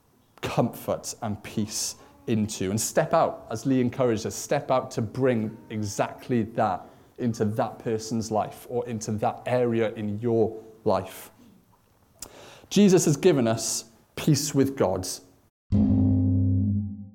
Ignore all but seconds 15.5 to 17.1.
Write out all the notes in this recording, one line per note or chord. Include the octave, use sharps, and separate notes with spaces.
G2 G#3 C4